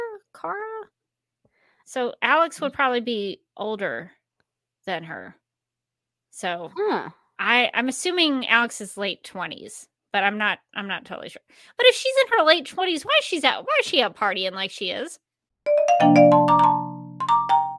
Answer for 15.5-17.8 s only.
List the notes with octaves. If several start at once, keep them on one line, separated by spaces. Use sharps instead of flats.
D5
D#5
F5
C3 F3 A#3 D4 D#5 G5
D5 F5
A5 C6
A#5 D6
A#5
A5 C6
C6
A#5 D6
G5 A#5